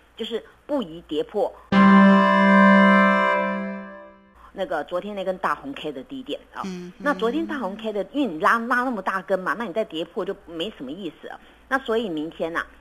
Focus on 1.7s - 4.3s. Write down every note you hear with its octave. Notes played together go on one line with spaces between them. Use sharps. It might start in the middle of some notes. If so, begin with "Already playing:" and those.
G3 E4 C5 D5 C6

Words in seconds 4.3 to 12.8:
那个昨天那根大红 K 的低点啊。嗯，那昨天大红 K 的，因为你拉拉那么大根嘛，那你再跌破就没什么意思了。那所以明天呢，